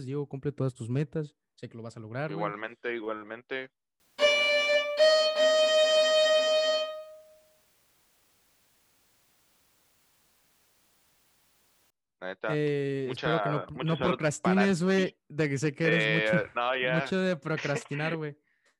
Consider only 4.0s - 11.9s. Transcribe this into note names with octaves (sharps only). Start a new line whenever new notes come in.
D5
D#5
D#5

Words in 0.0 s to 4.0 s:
Diego, cumple todas tus metas. Sé que lo vas a lograr. Igualmente, igualmente.